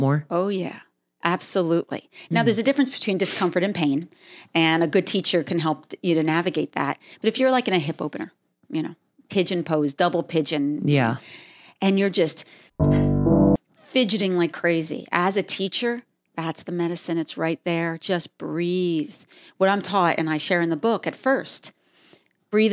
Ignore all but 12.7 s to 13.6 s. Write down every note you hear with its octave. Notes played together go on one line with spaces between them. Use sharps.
G1
G2 E3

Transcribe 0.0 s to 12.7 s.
more. Oh, yeah. Absolutely. Now, there's a difference between discomfort and pain, and a good teacher can help you to navigate that. But if you're like in a hip opener, you know, pigeon pose, double pigeon, Yeah. and you're just